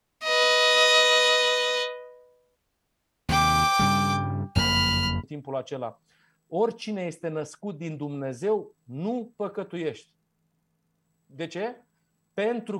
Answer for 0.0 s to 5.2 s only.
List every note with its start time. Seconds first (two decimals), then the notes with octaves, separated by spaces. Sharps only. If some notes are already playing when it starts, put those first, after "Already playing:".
0.24 B4 D#5
3.29 D#2 C3 G5 D6
3.79 G2 C#3 G3
4.55 F#1 F2 A#3 B5 F6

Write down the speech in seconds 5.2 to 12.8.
timpul acela. Oricine este născut din Dumnezeu nu păcătuiește. De ce? Pentru